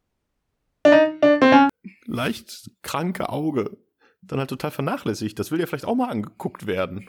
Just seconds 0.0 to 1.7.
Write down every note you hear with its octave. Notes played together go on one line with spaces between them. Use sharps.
D4
D#4
D4
C4
C#4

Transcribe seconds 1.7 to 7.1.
leicht kranke Auge dann halt total vernachlässigt. Das will ja vielleicht auch mal angeguckt werden.